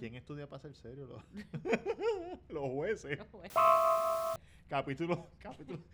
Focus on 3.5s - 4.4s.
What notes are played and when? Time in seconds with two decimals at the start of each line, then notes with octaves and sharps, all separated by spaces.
3.56 E5 F5 C6 C#6 D#6 E6